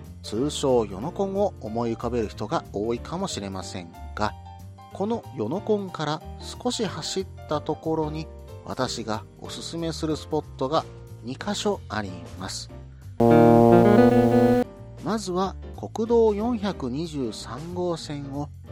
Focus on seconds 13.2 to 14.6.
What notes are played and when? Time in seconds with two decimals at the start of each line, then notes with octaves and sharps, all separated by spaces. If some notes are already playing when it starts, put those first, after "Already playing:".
Already playing: A#2
13.31 D#3
13.72 F3
13.85 G#3
13.98 B3
14.11 A#2 B3
14.31 B3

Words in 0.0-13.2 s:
通称与野コンを思い浮かべる人が多いかもしれませんが、この与野コンから少し走ったところに、私がおすすめするスポットが 2カ所あります。